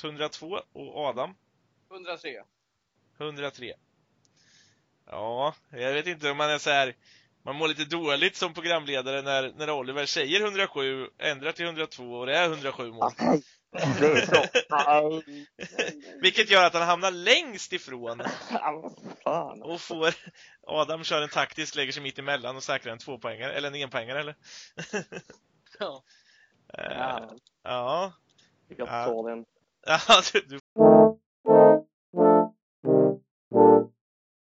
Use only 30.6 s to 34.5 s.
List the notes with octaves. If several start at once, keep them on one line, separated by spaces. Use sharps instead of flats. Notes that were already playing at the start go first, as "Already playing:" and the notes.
F2 D#3 A3
D#3 A3 C4 D#4 A4
F3 A3 D4 A4
C3 D#3 G3
A#2 G3 D4 A4